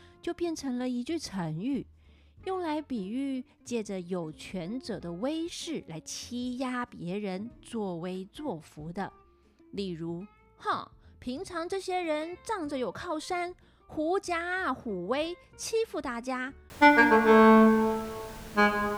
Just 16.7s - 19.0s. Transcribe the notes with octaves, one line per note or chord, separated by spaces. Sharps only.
D4
A#3
A3
A3
G#3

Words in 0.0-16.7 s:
就变成了一句成语，用来比喻借着有权者的威势来欺压别人、作威作福的。例如，哼。平常这些人仗着有靠山，狐假虎威欺负大家。